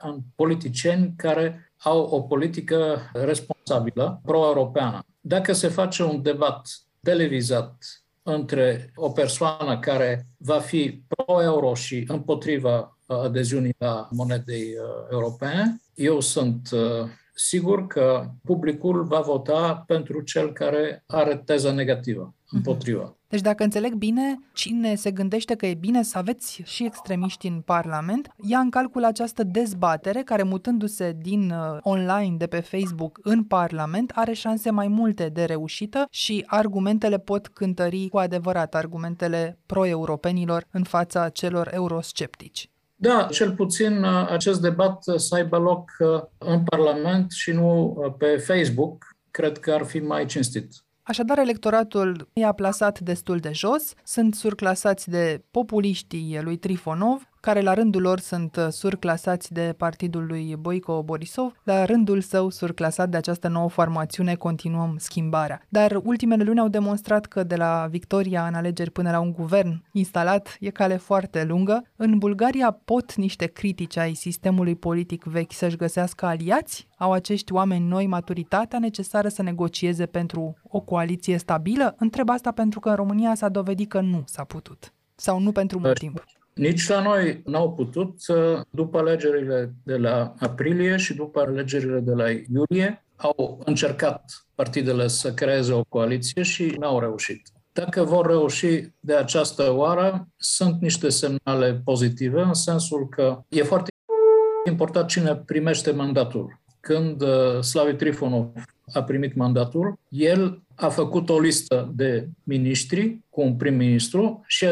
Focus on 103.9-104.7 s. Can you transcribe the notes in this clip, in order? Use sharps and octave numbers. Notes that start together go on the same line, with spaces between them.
A4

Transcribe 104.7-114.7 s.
important cine primește mandatul. Când uh, Slavi Trifonov a primit mandatul, el a făcut o listă de miniștri cu un prim-ministru și a